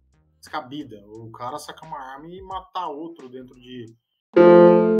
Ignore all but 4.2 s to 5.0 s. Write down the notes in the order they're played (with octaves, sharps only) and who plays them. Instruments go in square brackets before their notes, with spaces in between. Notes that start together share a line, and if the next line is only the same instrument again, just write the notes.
[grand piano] F3 [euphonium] A3